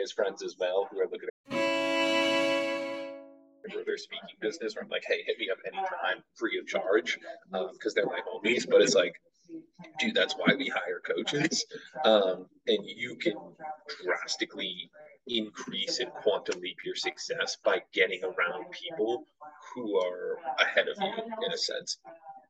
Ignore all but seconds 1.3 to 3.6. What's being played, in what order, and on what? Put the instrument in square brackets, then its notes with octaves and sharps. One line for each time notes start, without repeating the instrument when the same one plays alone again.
[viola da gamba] C#4 E4 C#5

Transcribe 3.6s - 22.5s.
at their speaking business, where I'm like, hey, hit me up anytime, free of charge, because um, they're my homies. But it's like, dude, that's why we hire coaches, um, and you can drastically increase and quantum leap your success by getting around people who are ahead of you in a sense.